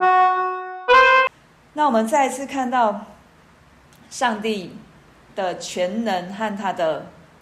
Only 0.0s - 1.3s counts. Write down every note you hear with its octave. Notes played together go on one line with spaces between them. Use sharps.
F#4
B4
C5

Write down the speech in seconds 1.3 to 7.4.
那我们再一次看到上帝。的全能和他的